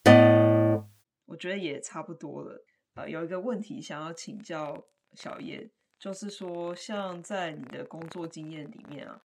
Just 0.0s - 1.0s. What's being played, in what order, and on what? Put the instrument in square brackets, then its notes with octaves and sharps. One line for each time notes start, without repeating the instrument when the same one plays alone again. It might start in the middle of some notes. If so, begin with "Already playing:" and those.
[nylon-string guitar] A2 B3 D5 D#5